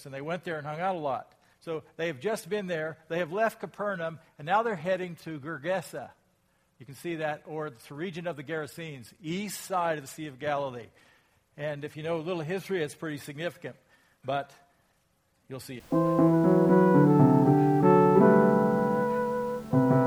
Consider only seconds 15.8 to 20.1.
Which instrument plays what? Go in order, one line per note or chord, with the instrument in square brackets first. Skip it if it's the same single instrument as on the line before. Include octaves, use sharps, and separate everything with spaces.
[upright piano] E3 [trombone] C5
[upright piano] E3
[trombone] B4
[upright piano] F#3
[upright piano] F#3 [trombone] B4
[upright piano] D3
[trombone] A4
[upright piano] C3
[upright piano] D3 [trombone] G4
[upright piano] F#3 [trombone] A4
[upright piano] G3
[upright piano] A3 [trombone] B4
[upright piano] C3 [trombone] B4
[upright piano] C3